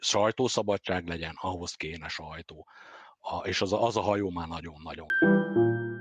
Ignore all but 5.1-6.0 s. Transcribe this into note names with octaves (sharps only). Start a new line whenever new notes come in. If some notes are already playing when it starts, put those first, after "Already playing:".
Already playing: G6
E3 G3
A#2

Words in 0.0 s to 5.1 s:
sajtószabadság legyen, ahhoz kéne sajtó. A, és az az a hajó már nagyon-nagyon